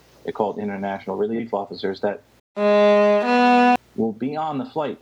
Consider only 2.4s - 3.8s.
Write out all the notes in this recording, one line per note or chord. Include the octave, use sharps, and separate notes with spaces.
G#3
B3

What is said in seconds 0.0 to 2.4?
they're called international relief officers, that